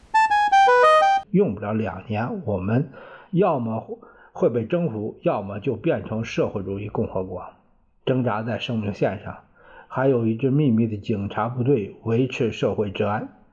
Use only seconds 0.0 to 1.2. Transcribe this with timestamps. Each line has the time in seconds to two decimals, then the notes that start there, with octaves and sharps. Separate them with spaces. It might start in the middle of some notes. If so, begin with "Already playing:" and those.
0.14 A5
0.31 G#5
0.52 G5
0.68 B4
0.83 D#5
1.02 G5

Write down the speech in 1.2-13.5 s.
用不了两年，我们要么……会被征服，要么就变成社会主义共和国，挣扎在生命线上。还有一支秘密的警察部队维持社会治安，